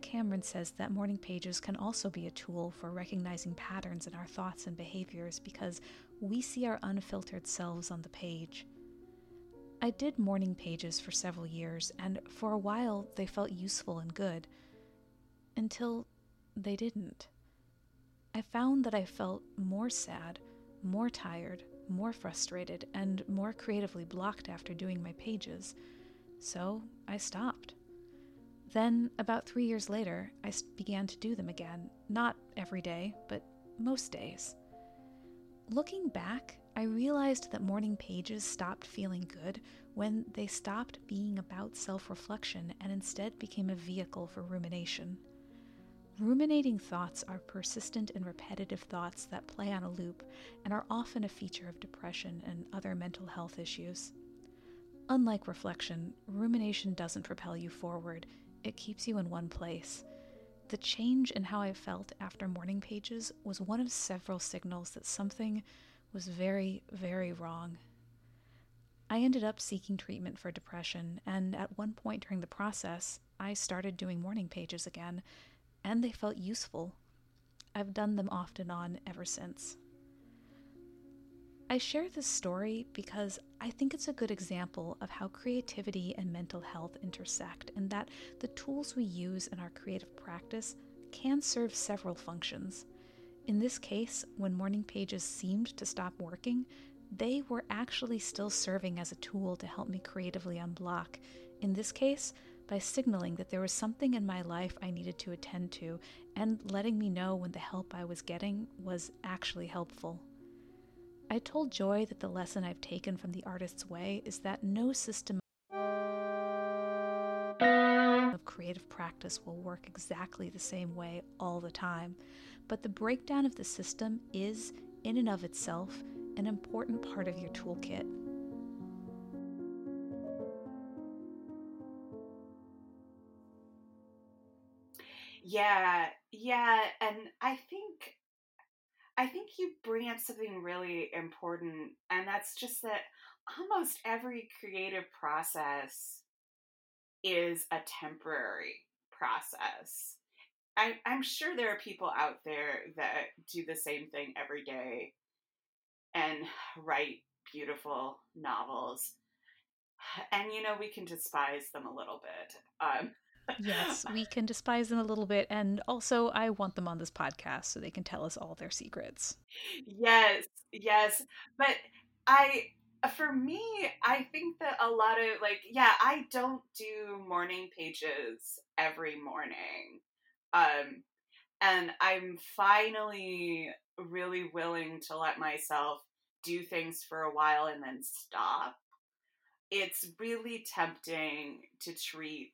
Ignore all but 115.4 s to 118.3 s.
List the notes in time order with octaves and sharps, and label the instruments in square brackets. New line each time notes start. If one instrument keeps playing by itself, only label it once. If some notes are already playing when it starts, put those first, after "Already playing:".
[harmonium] G#3 G4 G5
[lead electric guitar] B3 [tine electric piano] F5 A#6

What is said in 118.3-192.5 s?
of creative practice will work exactly the same way all the time, but the breakdown of the system is, in and of itself, an important part of your toolkit. Yeah, yeah, and I think I think you bring up something really important, and that's just that almost every creative process is a temporary process. I, I'm sure there are people out there that do the same thing every day and write beautiful novels. And, you know, we can despise them a little bit. Um, yes, we can despise them a little bit. And also, I want them on this podcast so they can tell us all their secrets. Yes, yes. But I, for me, I think that a lot of, like, yeah, I don't do morning pages every morning. Um, and I'm finally really willing to let myself do things for a while and then stop. It's really tempting to treat